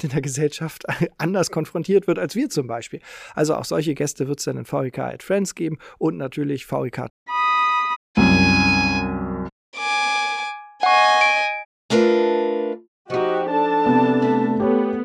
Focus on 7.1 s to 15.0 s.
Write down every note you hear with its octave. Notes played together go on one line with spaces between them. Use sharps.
B5 D#6
C2 F#2 G#5
G#5 D6
D#5 F#5 G#5 C#6
D7
A3 D4 F4 A#4 B4
F3 D#4 F#4 G4 D#5
D4 A4 A5
C3 B3
A3
B3 G4 C#5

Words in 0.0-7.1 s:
in der Gesellschaft anders konfrontiert wird als wir zum Beispiel. Also auch solche Gäste wird es dann in VEK at Friends geben und natürlich VEK